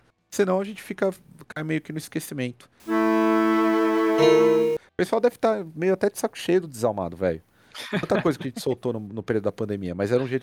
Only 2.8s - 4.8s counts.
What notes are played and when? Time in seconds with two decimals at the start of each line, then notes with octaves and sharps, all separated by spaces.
2.88 A3 E4
4.18 D#3 F4